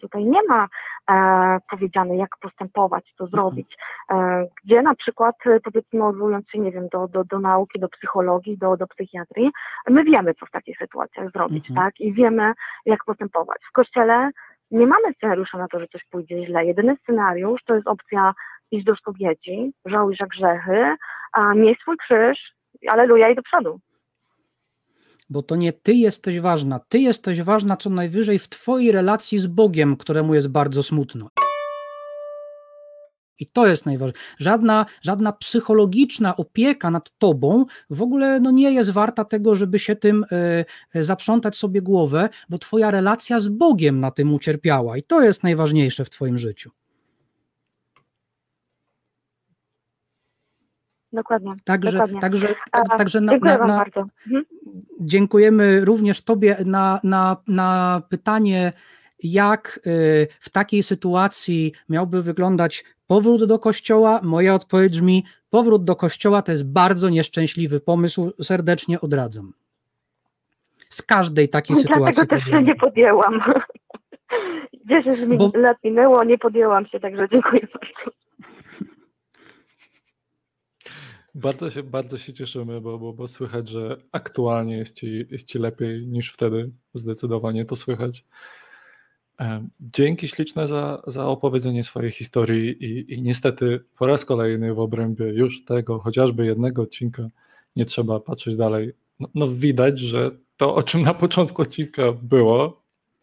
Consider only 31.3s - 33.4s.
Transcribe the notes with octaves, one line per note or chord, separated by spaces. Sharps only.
D5 C#6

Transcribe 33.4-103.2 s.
I to jest najważniejsze. Żadna, żadna psychologiczna opieka nad tobą w ogóle no, nie jest warta tego, żeby się tym y, zaprzątać sobie głowę, bo twoja relacja z Bogiem na tym ucierpiała. I to jest najważniejsze w twoim życiu. Dokładnie. Także, dokładnie. także, tak, także na, dziękuję na, na, bardzo. Mhm. Dziękujemy również Tobie na, na, na pytanie, jak y, w takiej sytuacji miałby wyglądać powrót do kościoła. Moja odpowiedź brzmi: powrót do kościoła to jest bardzo nieszczęśliwy pomysł, serdecznie odradzam. Z każdej takiej Dlatego sytuacji. Dlatego też się nie podjęłam. 10 Bo... lat minęło, nie podjęłam się, także dziękuję bardzo. Bardzo się, bardzo się cieszymy, bo, bo, bo słychać, że aktualnie jest ci, jest ci lepiej niż wtedy. Zdecydowanie to słychać. Dzięki śliczne za, za opowiedzenie swojej historii i, i niestety po raz kolejny w obrębie już tego chociażby jednego odcinka nie trzeba patrzeć dalej. No, no widać, że to, o czym na początku odcinka było,